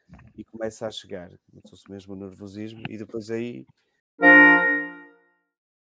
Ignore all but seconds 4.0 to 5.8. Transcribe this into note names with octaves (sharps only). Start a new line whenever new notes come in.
F3 D4 A#4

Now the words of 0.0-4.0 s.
e começa a chegar. Notou-se mesmo o nervosismo e depois aí